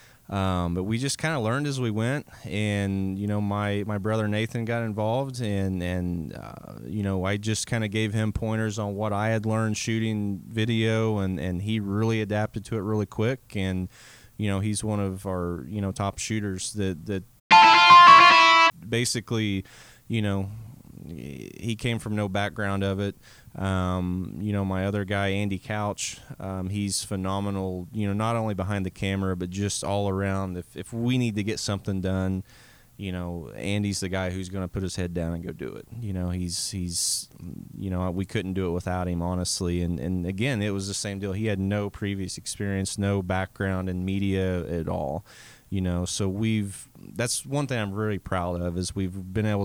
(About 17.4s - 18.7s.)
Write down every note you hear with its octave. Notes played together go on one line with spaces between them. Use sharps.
F4 A5
E4
F4
C6
E4 C#6
F4
E4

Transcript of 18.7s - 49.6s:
basically you know he came from no background of it. Um, you know, my other guy, Andy Couch, um, he's phenomenal. You know, not only behind the camera, but just all around. If if we need to get something done, you know, Andy's the guy who's going to put his head down and go do it. You know, he's he's, you know, we couldn't do it without him, honestly. And and again, it was the same deal. He had no previous experience, no background in media at all you know so we've that's one thing i'm really proud of is we've been able